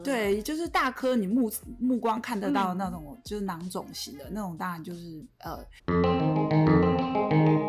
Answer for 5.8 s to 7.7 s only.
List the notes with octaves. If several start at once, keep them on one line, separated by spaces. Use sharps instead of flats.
F2
C4
D#3
G#3
D#3
F2
C4
C4
G#3
D#3
G#3